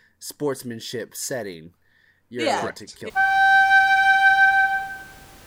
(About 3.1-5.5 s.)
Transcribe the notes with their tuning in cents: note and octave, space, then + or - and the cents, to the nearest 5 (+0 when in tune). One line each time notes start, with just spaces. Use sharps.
G5 -15